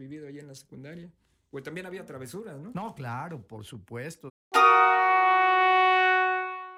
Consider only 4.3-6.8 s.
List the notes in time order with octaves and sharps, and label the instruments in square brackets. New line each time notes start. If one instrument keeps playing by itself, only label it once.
[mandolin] F4 A#4 D#6 [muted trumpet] F#4